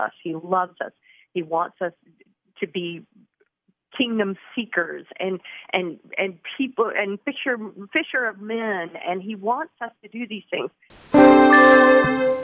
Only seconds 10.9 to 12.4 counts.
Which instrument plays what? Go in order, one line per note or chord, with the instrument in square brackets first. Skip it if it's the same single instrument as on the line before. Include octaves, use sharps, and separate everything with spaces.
[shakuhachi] C4 [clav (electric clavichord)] D4 G4 [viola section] A4 C5
[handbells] D6 A6